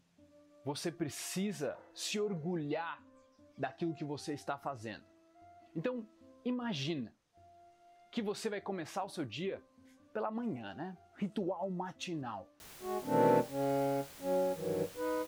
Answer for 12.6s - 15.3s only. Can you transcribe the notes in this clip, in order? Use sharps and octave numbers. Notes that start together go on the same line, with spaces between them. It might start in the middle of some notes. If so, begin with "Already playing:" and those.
G#3 F#4
B2 D#3 E3 A3 C4 D4
C#3 C#4
F#3 C#4
G2 D#3 E3 F#3
D#4 B4